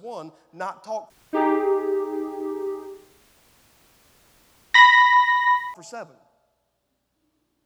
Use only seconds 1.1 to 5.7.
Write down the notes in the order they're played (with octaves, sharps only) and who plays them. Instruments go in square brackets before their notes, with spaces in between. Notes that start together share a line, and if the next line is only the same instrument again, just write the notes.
[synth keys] D#4 G4 G#4
B5 A#6